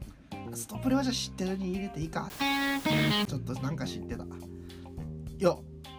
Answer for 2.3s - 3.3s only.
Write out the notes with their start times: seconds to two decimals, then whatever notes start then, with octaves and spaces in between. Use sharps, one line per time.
2.41 C#4
2.86 D2 D#4
3.10 G#3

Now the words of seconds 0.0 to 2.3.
ストップレはじゃ知ってるに入れていいか。